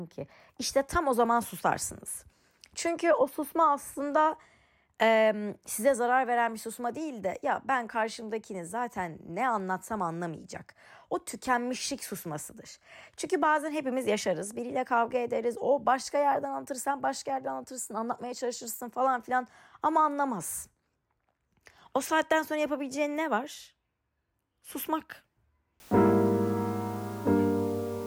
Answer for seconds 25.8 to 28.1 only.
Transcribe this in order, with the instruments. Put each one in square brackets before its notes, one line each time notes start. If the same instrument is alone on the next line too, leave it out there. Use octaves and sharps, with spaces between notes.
[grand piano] G#2 G3 A#3 E4
G2 G3 A#3